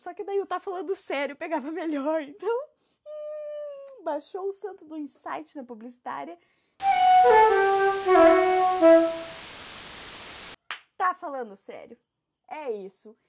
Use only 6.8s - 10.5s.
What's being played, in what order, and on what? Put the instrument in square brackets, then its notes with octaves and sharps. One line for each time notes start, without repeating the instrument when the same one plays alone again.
[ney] G5
F#5
B4
A4
G4
F#4
E4
F#4
E4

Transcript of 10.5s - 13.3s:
tá falando sério. É isso.